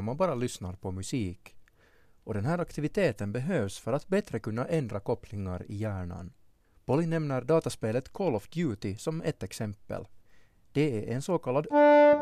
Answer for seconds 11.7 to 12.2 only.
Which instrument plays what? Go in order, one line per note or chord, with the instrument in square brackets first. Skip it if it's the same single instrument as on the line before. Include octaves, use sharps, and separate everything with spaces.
[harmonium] D4